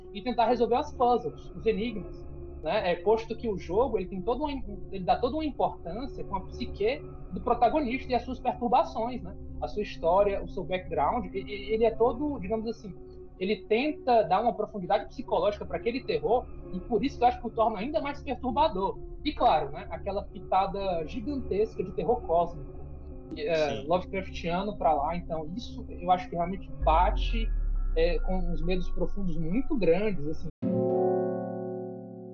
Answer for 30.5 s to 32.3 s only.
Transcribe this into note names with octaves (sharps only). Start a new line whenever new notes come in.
A#2 F#3 A3 C4
F#4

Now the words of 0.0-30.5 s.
e tentar resolver as puzzles, os enigmas. Né? É, posto que o jogo ele tem toda uma, ele dá toda uma importância com a psique do protagonista e as suas perturbações, né? A sua história, o seu background, ele é todo, digamos assim, ele tenta dar uma profundidade psicológica para aquele terror e por isso eu acho que o torna ainda mais perturbador. E claro, né? Aquela pitada gigantesca de terror cósmico, é. Lovecraftiano para lá. Então isso eu acho que realmente bate é, com uns medos profundos muito grandes. Assim.